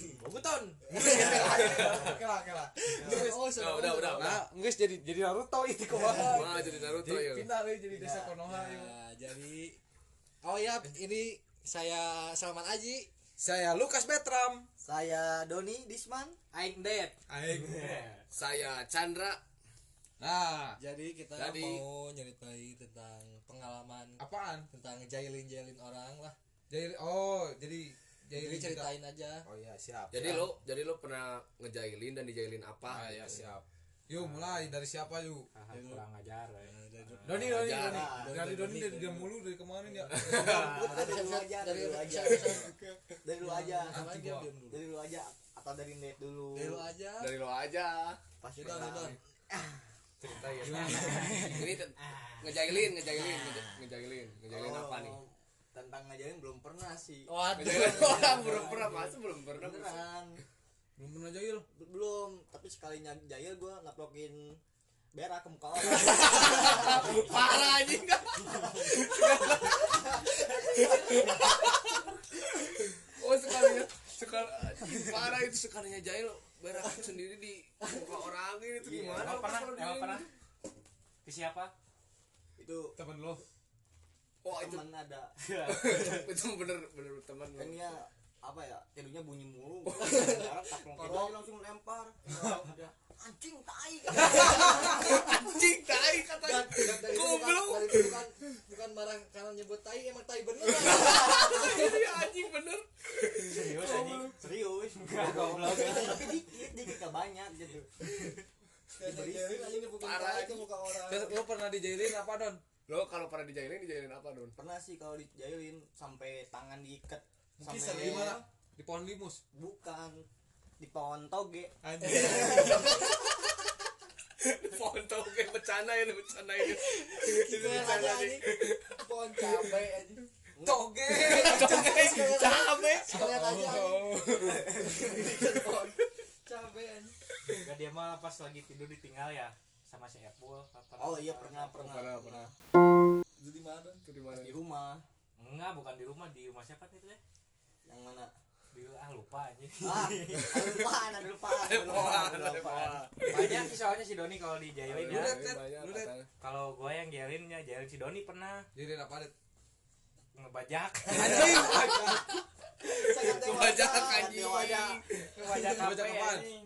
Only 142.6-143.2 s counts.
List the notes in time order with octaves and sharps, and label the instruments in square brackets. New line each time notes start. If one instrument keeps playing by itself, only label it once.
[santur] F3 F4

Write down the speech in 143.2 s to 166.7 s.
Itu di mana? itu di mana di rumah Enggak, bukan di rumah, di rumah siapa itu ya? yang mana Di ah lupa anjing. ah ada lupaan ada lupaan lupaan lupaan wah. Banyak sih soalnya si Doni kalau dijailin Lu ya. Kalau gue yang jailin ya jailin si Doni pernah Jailin apa, Det? ngebajak. Anjing. sangat dewasa Bajak, sangat anjing. ngebajak Ngebajak anjing.